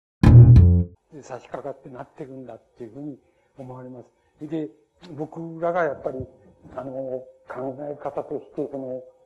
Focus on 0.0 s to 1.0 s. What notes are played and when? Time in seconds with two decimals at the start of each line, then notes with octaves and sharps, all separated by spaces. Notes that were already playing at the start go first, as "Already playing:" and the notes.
0.23 E1 A#2
0.56 F2